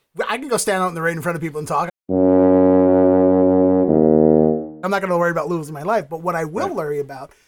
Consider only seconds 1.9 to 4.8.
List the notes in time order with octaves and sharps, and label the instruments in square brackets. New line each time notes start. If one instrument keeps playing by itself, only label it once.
[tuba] F#2
D#2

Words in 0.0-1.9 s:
I can go stand out in the rain in front of people and talk.